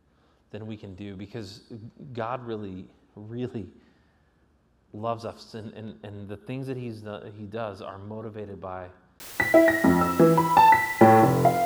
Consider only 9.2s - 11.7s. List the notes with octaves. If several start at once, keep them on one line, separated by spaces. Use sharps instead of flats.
B6
E4
A#6
F2
E6
E3
B5
A5
B6
A2
F1
F5